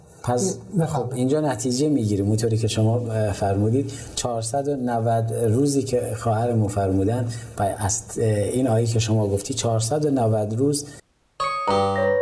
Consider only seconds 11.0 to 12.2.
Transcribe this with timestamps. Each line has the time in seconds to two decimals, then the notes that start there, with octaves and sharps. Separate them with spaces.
11.40 C#5 D#6 C#7
11.68 G2 G4 A#5
11.96 B4 C#5 A#6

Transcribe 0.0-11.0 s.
پس. خب اینجا نتیجه می‌گیریم اونطوری که شما فرمودید 490 روزی که خواهرمون فرمودن و از این آیه که شما گفتی 490 روز